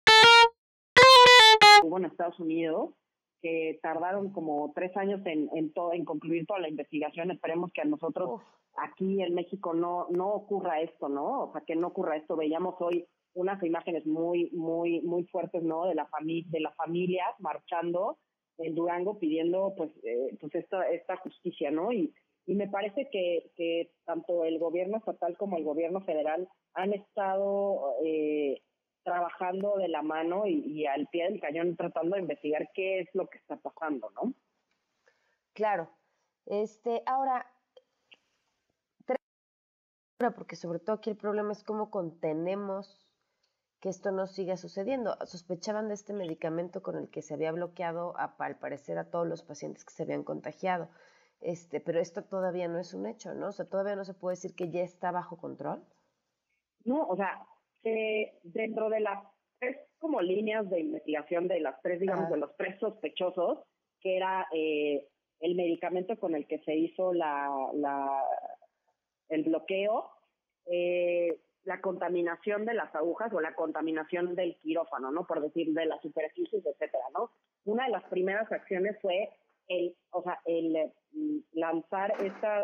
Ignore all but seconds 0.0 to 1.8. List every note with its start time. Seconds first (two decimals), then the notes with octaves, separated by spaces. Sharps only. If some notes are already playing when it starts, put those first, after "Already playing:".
0.08 A4
0.24 A#4
0.98 B4
1.03 C5
1.16 B4
1.27 B4
1.39 A4
1.63 G#4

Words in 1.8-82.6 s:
hubo en Estados Unidos, que tardaron como tres años en, en, todo, en concluir toda la investigación. Esperemos que a nosotros aquí en México no, no ocurra esto, ¿no? O sea, que no ocurra esto. Veíamos hoy unas imágenes muy, muy, muy fuertes, ¿no? De la familia, de las familias marchando en Durango pidiendo, pues, eh, pues esta, esta justicia, ¿no? Y, y me parece que, tanto el gobierno estatal como el gobierno federal han estado eh, trabajando de la mano y, al pie del cañón tratando de investigar qué es lo que está pasando, ¿no? Claro. Este, ahora, porque sobre todo aquí el problema es cómo contenemos que esto no siga sucediendo. Sospechaban de este medicamento con el que se había bloqueado, al parecer, a todos los pacientes que se habían contagiado. Este, pero esto todavía no es un hecho, ¿no? O sea, todavía no se puede decir que ya está bajo control. No, o sea, que dentro de las tres como líneas de investigación de las tres, digamos, de los tres sospechosos, que era eh, el medicamento con el que se hizo la, la el bloqueo, eh, la contaminación de las agujas o la contaminación del quirófano, ¿no? Por decir, de las superficies, etcétera, ¿no? Una de las primeras acciones fue el, o sea, el lanzar esta,